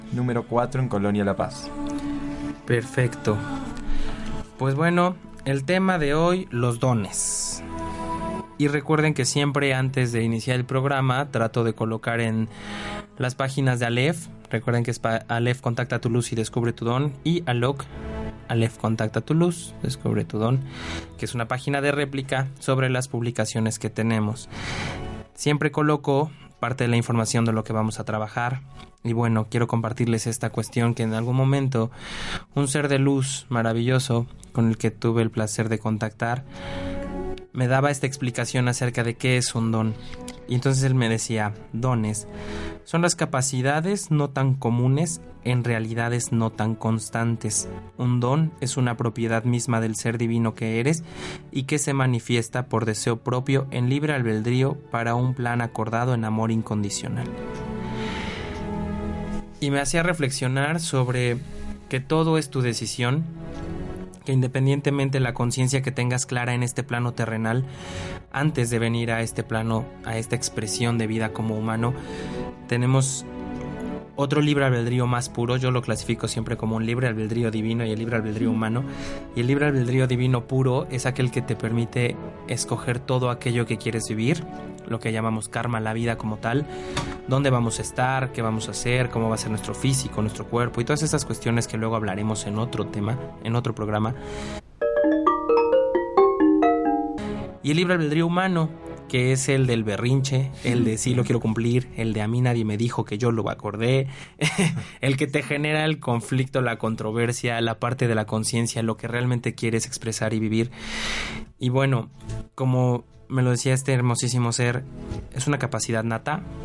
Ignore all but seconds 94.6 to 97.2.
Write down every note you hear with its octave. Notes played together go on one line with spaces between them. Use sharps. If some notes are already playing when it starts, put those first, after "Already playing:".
A#4 D5
D5
D#4
D#5
F4 D6
A#4
A#5
C5
F4
G4 G5
D#4
A#4 F5
D4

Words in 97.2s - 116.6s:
Y el libre albedrío humano, que es el del berrinche, el de sí lo quiero cumplir, el de a mí nadie me dijo que yo lo acordé, el que te genera el conflicto, la controversia, la parte de la conciencia, lo que realmente quieres expresar y vivir. Y bueno, como me lo decía este hermosísimo ser, es una capacidad nata,